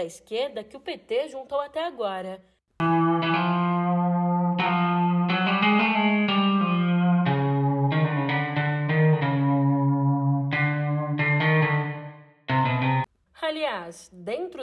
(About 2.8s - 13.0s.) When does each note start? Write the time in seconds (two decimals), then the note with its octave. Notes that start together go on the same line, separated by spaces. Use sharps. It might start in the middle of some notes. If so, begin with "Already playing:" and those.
Already playing: E3
3.23 E3
3.34 F3
4.60 F#3
4.65 F3
5.30 F#3
5.46 G3
5.62 G#3
5.79 A3
5.95 G#3
6.28 G3
6.61 F3
7.26 C#3
7.92 D#3
8.04 D3
8.16 C#3
8.29 D3
8.57 D3
8.89 D#3
9.13 D3
9.22 C#3
10.53 D3
11.19 D3
11.40 D#3
11.62 D3
12.50 C3
12.65 B2
12.82 C3